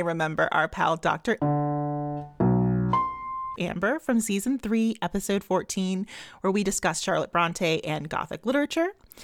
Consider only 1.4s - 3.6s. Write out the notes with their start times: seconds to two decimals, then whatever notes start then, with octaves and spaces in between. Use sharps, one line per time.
1.42 D3
2.40 B1
2.93 C6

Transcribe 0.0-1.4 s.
remember our pal Dr.